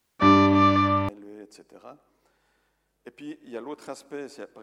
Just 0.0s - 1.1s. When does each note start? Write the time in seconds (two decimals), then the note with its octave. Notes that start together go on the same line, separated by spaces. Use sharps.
0.21 G2 D5
0.56 D5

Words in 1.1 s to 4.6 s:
élevés, etc. Et puis, il y a l'autre aspect, c'est par